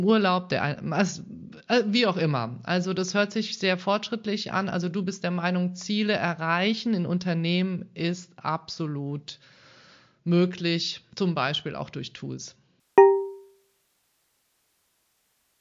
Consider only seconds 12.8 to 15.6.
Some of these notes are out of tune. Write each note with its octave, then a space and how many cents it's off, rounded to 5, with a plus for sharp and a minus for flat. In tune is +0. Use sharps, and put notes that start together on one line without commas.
G4 +0 A#5 +0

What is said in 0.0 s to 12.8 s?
Urlaub, der also, wie auch immer. Also das hört sich sehr fortschrittlich an. Also du bist der Meinung, Ziele erreichen in Unternehmen ist absolut möglich, zum Beispiel auch durch Tools.